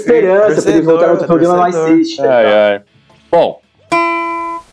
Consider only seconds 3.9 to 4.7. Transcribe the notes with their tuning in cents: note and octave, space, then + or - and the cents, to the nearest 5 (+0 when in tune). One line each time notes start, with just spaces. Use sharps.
E4 +35